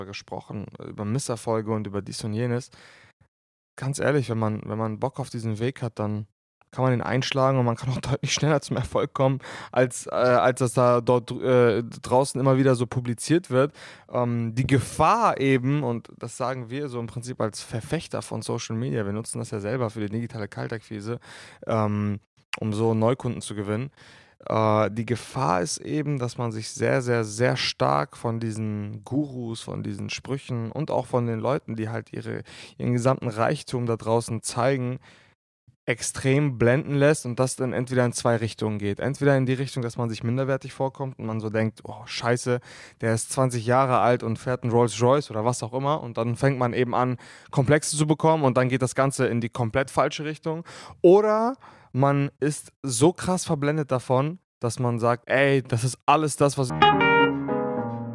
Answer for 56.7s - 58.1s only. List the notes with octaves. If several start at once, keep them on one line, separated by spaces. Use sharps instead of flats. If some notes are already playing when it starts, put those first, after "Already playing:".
Already playing: D#2
G#4
C#3 G3
A#4
C#3
G#3 B3
A#2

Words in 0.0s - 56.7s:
gesprochen, über Misserfolge und über dies und jenes ganz ehrlich, wenn man, wenn man Bock auf diesen Weg hat, dann kann man ihn einschlagen und man kann auch deutlich schneller zum Erfolg kommen, als, äh, als das da dort äh, draußen immer wieder so publiziert wird. Ähm, die Gefahr eben, und das sagen wir so im Prinzip als Verfechter von Social Media, wir nutzen das ja selber für die digitale Kaltakquise, ähm, um so Neukunden zu gewinnen, äh, die Gefahr ist eben, dass man sich sehr, sehr, sehr stark von diesen Gurus, von diesen Sprüchen und auch von den Leuten, die halt ihre, ihren gesamten Reichtum da draußen zeigen, extrem blenden lässt und das dann entweder in zwei Richtungen geht. Entweder in die Richtung, dass man sich minderwertig vorkommt und man so denkt, oh scheiße, der ist 20 Jahre alt und fährt einen Rolls Royce oder was auch immer und dann fängt man eben an, Komplexe zu bekommen und dann geht das Ganze in die komplett falsche Richtung. Oder man ist so krass verblendet davon, dass man sagt, ey, das ist alles das, was